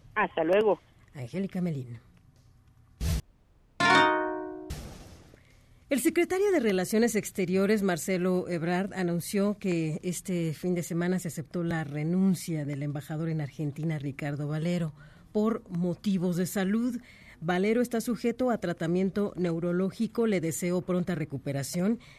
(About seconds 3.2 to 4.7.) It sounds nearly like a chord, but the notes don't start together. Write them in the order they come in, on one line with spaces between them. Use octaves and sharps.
F4 A#4 F#4 D#4